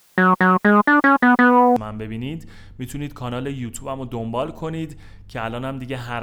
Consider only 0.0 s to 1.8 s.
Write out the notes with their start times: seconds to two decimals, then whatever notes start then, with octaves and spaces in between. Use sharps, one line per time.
0.18 F#3
0.41 F#3
0.65 G#3
0.87 D4
1.04 C#4
1.22 B3
1.39 B3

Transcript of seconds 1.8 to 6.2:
من ببینید می‌تونید کانال یوتیوبم رو دنبال کنید که الانم دیگه هر